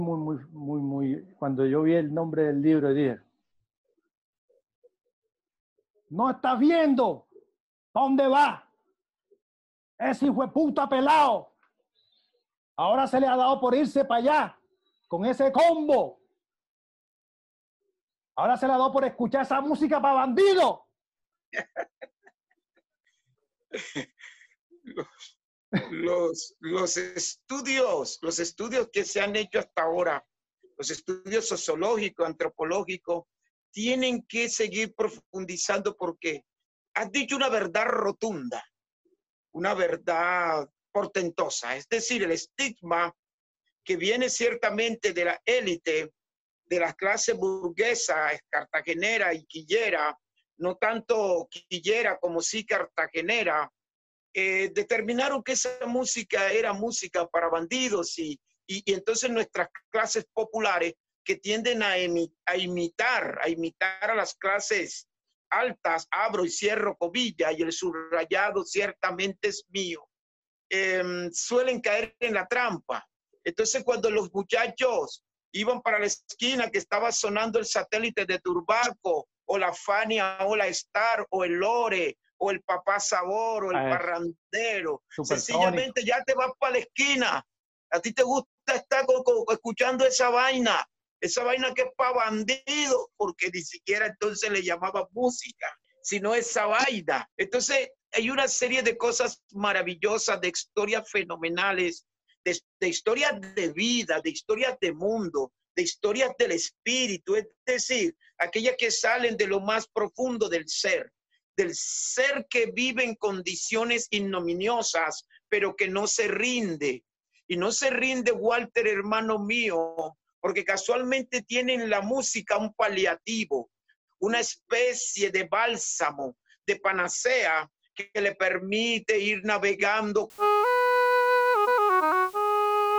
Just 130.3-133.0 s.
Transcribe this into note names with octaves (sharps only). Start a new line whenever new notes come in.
G#4
B4
G#4
B4
G#4
F#4
D#4
F#4
G#4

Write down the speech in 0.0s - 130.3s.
muy, muy, muy, muy. Cuando yo vi el nombre del libro, dije: No estás viendo dónde va ese hijo de puta pelado. Ahora se le ha dado por irse para allá con ese combo. Ahora se ha dado por escuchar esa música para bandido. los, los estudios, los estudios que se han hecho hasta ahora, los estudios sociológicos, antropológicos, tienen que seguir profundizando porque has dicho una verdad rotunda, una verdad portentosa, es decir, el estigma que viene ciertamente de la élite, de las clases burguesas, cartagenera y quillera, no tanto quillera como sí cartagenera, eh, determinaron que esa música era música para bandidos y, y, entonces nuestras clases populares que tienden a, emi- a imitar, a imitar a las clases altas, abro y cierro cobilla y el subrayado ciertamente es mío, em, suelen caer en la trampa. Entonces cuando los muchachos iban para la esquina que estaba sonando el satélite de Turbaco o la Fania o la Star o el Lore o el Papá Sabor o el Ah. Parrandero, sencillamente ya te vas para la esquina. A ti te gusta estar co- co- escuchando esa vaina, esa vaina que es para bandidos, porque ni siquiera entonces le llamaba música, sino esa vaina. Entonces hay una serie de cosas maravillosas, de historias fenomenales, de, de historias de vida, de historias de mundo, de historias del espíritu, es decir, aquellas que salen de lo más profundo del ser del ser que vive en condiciones ignominiosas, pero que no se rinde. Y no se rinde, Walter, hermano mío, porque casualmente tienen la música un paliativo, una especie de bálsamo, de panacea que le permite ir navegando